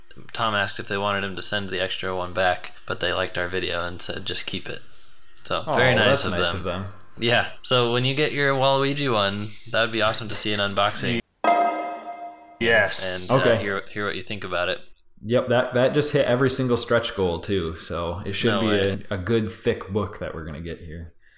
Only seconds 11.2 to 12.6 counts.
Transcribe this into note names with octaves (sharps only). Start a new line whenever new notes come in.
D#4 F5